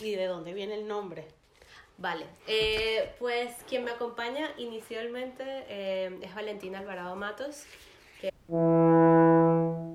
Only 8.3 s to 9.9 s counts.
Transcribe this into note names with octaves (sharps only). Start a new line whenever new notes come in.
E3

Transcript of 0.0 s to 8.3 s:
y de dónde viene el nombre. Vale, eh, pues quien me acompaña inicialmente eh, es Valentina Alvarado Matos. que